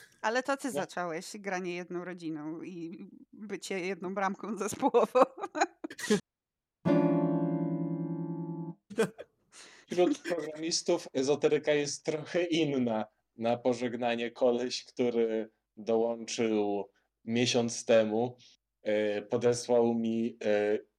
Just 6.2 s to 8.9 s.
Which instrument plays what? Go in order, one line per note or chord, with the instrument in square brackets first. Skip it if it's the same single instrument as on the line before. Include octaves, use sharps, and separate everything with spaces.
[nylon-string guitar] E3 F3 G#3 C#4 D4 F4